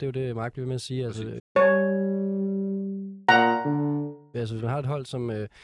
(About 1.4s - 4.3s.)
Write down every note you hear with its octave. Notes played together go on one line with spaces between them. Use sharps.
G3 C#5
A#2 F#5 A#5
D3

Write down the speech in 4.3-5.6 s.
altså, hvis man har et hold, som øh,